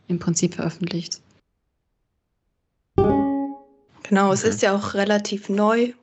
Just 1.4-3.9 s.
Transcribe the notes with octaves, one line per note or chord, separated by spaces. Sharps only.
G4
G#3
C#4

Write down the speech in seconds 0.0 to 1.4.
im Prinzip veröffentlicht.